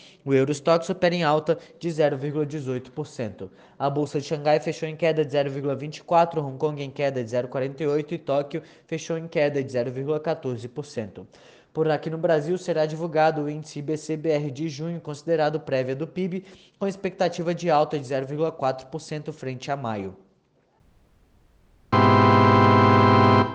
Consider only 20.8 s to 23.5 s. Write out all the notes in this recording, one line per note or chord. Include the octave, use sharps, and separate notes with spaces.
G#2 B2 C4 E4 G4 C6